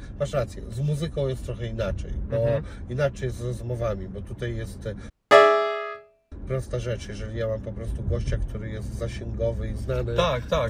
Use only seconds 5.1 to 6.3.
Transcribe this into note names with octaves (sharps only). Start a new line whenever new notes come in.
G#4 D5 E5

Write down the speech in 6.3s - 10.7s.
prosta rzecz, jeżeli ja mam po prostu gościa, który jest zasięgowy i znany, Tak, tak,